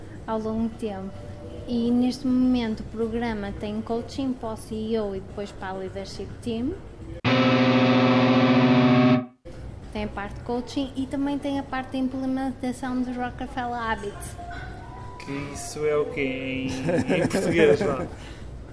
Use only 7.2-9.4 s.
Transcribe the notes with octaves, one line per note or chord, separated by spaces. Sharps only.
B2 C4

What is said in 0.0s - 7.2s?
ao longo do tempo e neste momento o programa tem coaching para o CEO e depois para a leadership team.